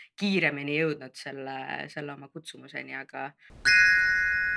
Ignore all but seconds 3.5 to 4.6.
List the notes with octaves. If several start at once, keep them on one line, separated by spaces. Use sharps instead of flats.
F#6 G#6 A#6 C7 D#7